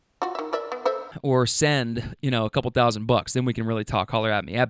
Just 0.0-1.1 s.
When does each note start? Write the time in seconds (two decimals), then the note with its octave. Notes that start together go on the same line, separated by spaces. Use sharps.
0.22 F4 F#4
0.35 D#3 E5
0.53 A#4 D5 E5
0.72 B3
0.85 A4 C5 E5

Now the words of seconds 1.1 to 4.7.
or send, you know, a couple thousand bucks, then we can really talk. Holler at me at